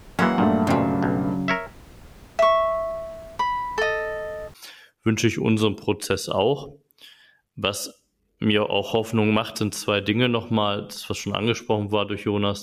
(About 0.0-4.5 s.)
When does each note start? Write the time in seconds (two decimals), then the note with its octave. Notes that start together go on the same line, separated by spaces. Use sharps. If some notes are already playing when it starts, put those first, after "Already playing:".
0.19 E3 F#3 G#3 A#3 C#4 F#5
0.38 G2 A#2 A3
0.67 B1 F2 A#2 C#3 F#3
1.02 B1
1.48 A#4 C#5 E5
2.39 E5 C#6
3.39 B5
3.78 A4 D#5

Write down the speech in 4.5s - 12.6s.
wünsche ich unserem Prozess auch. Was mir auch Hoffnung macht, sind zwei Dinge nochmal, das was schon angesprochen war durch Jonas,